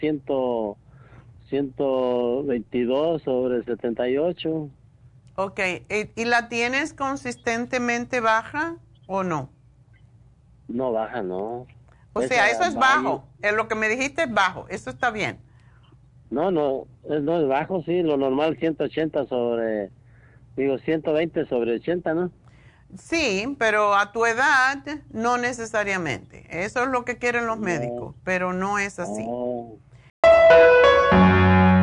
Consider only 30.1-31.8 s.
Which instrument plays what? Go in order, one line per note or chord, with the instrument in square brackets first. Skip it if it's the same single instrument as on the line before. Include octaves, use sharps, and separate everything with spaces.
[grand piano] E5
B4
C#5
F#2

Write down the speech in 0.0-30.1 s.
ciento, 122 sobre 78. Ok. ¿Y, y la tienes consistentemente baja o no? No baja, no. O Esa sea, eso es bajo. En lo que me dijiste es bajo. Eso está bien. No, no, es, no es bajo, sí, lo normal 180 sobre, digo 120 sobre 80, ¿no? Sí, pero a tu edad no necesariamente. Eso es lo que quieren los médicos, pero no es así. Oh,